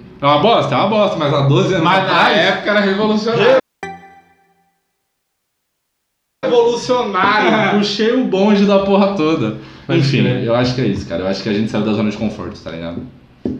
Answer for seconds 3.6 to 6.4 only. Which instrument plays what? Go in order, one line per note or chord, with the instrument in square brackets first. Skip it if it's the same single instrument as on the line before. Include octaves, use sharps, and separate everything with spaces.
[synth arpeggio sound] F2 G4 G5 A6 B6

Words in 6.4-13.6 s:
Revolucionário! Puxei o bonde da porra toda. Pode Enfim, crer. eu acho que é isso, cara. Eu acho que a gente saiu da zona de conforto, tá ligado?